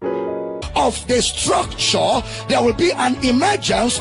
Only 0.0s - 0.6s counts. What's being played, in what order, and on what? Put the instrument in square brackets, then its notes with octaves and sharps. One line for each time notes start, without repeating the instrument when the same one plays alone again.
[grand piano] A#2 F#3 C#4 G#4 B4 [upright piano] A#4
[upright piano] D#5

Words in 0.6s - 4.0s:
of the structure. There will be an emergence